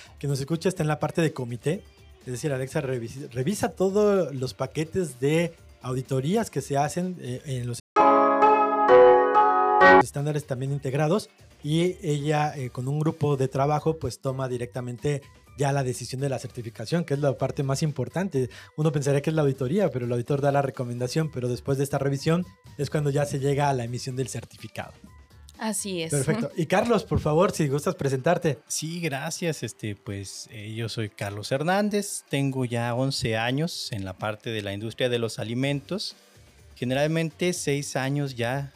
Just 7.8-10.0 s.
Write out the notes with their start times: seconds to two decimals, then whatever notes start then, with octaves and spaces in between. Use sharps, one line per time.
7.96 G#3 C#4 E4 G#4
8.42 G#4
8.88 F#4 B4
9.35 G#4
9.80 F#3 C#4 E4 F#4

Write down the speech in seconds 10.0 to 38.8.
estándares también integrados y ella eh, con un grupo de trabajo pues toma directamente ya la decisión de la certificación, que es la parte más importante. Uno pensaría que es la auditoría, pero el auditor da la recomendación, pero después de esta revisión es cuando ya se llega a la emisión del certificado. Así es. Perfecto. Y Carlos, por favor, si gustas presentarte. Sí, gracias. Este, pues eh, yo soy Carlos Hernández, tengo ya 11 años en la parte de la industria de los alimentos. Generalmente 6 años ya.